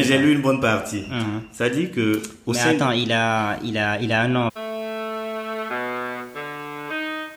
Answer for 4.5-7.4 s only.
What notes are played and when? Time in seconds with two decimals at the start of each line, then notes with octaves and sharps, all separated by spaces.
4.56 A3
5.70 B2
6.35 D3
6.90 D#4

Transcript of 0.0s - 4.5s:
Mais j'ai lu une bonne partie. Ça dit que au mais attends, il a, il a, il a un nom en